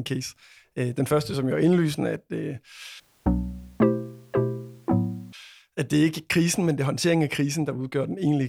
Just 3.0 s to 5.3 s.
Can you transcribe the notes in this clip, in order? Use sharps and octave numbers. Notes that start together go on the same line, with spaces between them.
C2 B2 F#3 B3 D4
B2 A3 E4 G4 C5
B2 A3 E4 G4 C5
A2 F#3 B3 E4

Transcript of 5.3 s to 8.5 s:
at det ikke er krisen, men det er håndteringen af krisen, der udgør den egentlige